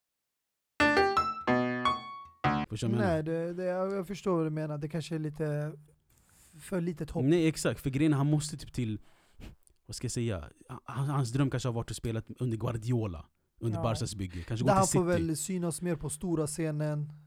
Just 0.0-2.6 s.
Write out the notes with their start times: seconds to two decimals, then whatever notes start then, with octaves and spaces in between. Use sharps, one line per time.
0.80 D4
0.97 G4
1.17 E6
1.47 B2
1.85 C#6
2.44 D2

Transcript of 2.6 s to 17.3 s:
Förstår du? Nej, det, det, jag förstår vad du menar. Det kanske är lite för litet hopp. Nej exakt, för grejen han måste typ till, vad ska jag säga, han, hans dröm kanske har varit att spela under Guardiola Under Ja. Barcas bygge, kanske Där gå han till får City väl synas mer på stora scenen,